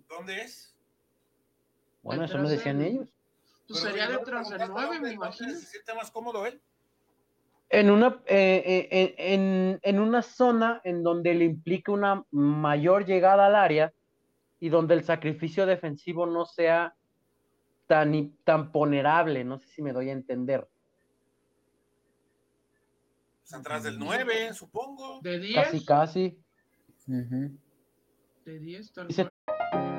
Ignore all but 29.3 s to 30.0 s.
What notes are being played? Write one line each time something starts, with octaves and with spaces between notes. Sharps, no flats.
D#5
F5
C#3 F3 D#5 G5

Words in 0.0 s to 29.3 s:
¿Dónde es? Bueno, eso me Detrás decían ellos. Pues Pero sería detrás del preguntaste 9, dónde- me imagino. Se siente más cómodo él. En una, eh, eh, en, en una zona en donde le implique una mayor llegada al área y donde el sacrificio defensivo no sea tan, tan ponerable, no sé si me doy a entender. Pues atrás del 9, supongo. De 10. Casi, casi. De 10, tal Dice, cual.